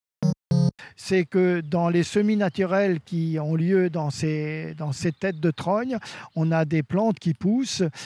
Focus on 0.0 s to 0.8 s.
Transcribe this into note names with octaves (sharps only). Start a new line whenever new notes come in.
D#3 F#3
C#3 F3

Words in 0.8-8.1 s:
c'est que dans les semis naturels qui ont lieu dans ces, dans ces têtes de trogne, on a des plantes qui poussent